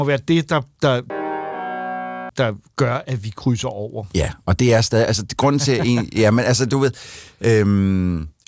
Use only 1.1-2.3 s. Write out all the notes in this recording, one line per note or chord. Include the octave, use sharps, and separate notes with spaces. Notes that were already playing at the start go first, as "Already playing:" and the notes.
Already playing: G#2 D#3 G3
B2 F#3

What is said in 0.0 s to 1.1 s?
må være det, der, der,